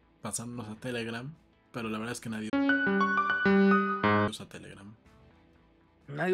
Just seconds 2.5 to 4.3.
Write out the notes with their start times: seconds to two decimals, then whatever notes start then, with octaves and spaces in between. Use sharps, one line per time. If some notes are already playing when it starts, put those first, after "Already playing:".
2.53 C#4
2.69 F#6
2.87 G3
3.01 C#6
3.17 D6
3.30 F#6
3.45 G3
3.71 D#6
4.03 G#2